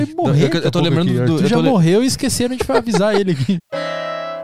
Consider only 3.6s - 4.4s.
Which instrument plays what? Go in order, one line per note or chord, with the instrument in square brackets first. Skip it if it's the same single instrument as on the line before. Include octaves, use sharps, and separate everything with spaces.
[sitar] E3 C4 D4 [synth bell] C#5 [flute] D#5 [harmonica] E5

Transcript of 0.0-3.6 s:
vai morrer. Eu- eu tô lembrando aqui. do- Arthur eu já le- morreu e esqueceram de avisar ele aqui.